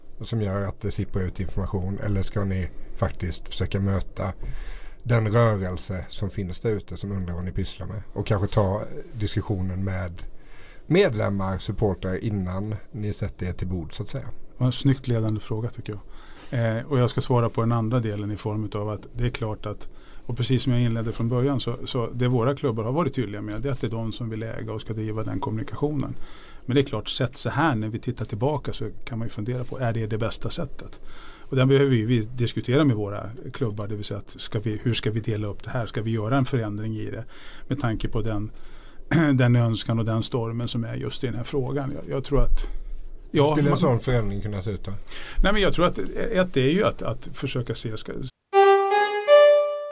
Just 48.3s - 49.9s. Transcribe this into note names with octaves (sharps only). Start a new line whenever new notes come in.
G4
G#4
D5